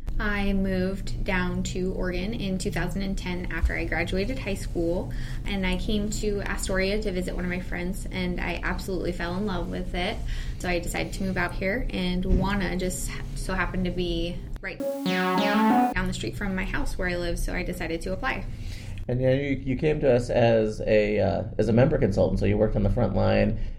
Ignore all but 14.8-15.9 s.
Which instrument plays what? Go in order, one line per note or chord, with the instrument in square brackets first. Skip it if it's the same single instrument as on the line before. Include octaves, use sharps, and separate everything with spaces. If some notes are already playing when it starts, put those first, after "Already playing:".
Already playing: [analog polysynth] C#4
[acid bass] F#3
[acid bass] G#3 [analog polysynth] C#4
[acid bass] A3
[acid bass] B3 [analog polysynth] C#4